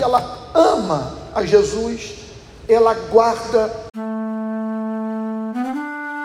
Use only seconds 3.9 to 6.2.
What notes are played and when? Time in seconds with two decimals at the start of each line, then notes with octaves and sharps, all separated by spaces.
3.95 A3
5.54 B3
5.65 C4
5.74 D4